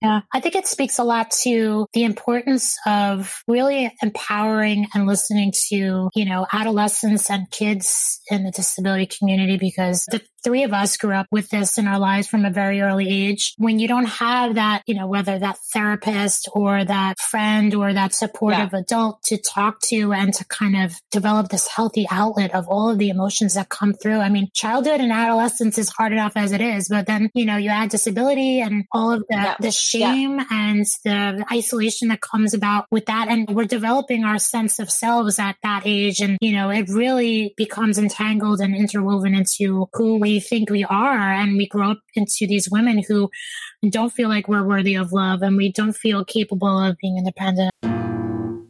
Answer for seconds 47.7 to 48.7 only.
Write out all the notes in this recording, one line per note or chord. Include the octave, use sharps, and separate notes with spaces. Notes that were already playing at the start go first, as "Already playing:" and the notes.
E2 G2 A#2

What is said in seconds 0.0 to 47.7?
Yeah. I think it speaks a lot to the importance of really empowering and listening to, you know, adolescents and kids in the disability community because the three of us grew up with this in our lives from a very early age. When you don't have that, you know, whether that therapist or that friend or that supportive yeah. adult to talk to and to kind of develop this healthy outlet of all of the emotions that come through. I mean, childhood and adolescence is hard enough as it is, but then, you know, you add disability and all of the, yeah. the shame yeah. and the isolation that comes about with that. And we're developing our sense of selves at that age. And, you know, it really becomes entangled and interwoven into who we we think we are. And we grow up into these women who don't feel like we're worthy of love and we don't feel capable of being independent